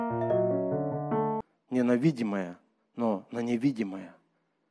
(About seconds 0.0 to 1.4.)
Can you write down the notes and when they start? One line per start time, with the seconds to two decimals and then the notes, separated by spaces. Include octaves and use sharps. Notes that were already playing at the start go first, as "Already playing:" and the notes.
Already playing: A#3 E5
0.10 A#2
0.21 E5
0.30 F#3 D#5
0.51 C#4
0.71 D3
0.92 D3
1.11 A3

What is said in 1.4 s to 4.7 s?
не на видимое, но на невидимое.